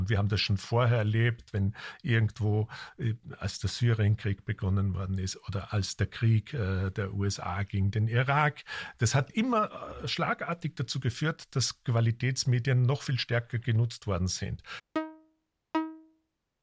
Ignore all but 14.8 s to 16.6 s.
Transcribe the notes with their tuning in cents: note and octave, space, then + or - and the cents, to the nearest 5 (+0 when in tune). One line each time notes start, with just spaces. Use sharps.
D#4 +25
D#4 +40